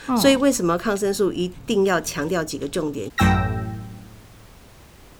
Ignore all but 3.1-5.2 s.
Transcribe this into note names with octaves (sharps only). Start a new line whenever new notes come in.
A1 F#2 A2 G5 E6 A#6